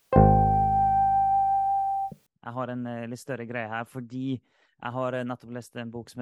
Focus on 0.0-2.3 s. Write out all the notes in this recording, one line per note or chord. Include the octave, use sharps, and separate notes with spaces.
G#1 C5 G5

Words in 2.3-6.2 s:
jeg har en litt større greie her, fordi jeg har nettopp lest en bok som